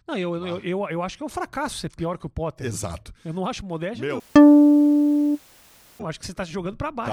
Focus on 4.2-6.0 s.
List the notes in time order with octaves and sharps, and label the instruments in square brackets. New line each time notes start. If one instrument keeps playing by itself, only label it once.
[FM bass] D4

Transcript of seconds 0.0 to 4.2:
Não, eu, eu, eu, eu acho que é um fracasso ser pior que o Potter. Exato. Eu não acho modéstia, Meu.